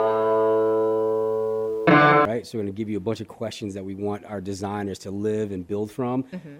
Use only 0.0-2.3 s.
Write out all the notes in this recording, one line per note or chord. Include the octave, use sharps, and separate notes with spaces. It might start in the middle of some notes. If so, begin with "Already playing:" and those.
Already playing: A2
E3
D3